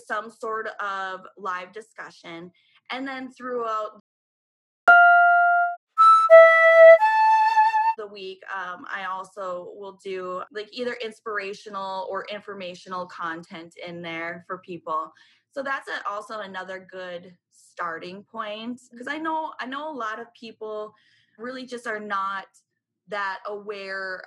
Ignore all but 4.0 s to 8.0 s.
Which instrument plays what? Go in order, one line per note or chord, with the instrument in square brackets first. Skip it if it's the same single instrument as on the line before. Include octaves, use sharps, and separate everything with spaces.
[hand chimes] F5 F6
[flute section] E6
E5
A5